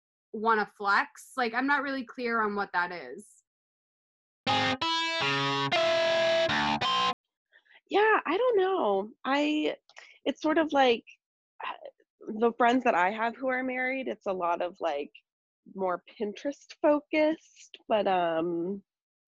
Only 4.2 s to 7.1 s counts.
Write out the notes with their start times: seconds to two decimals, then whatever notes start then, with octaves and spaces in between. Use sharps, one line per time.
4.47 C4 G#4
4.82 E4
5.22 C#3
5.72 F4 E5
6.49 D2
6.82 B3 C6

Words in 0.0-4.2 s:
want to flex. Like I'm not really clear on what that is.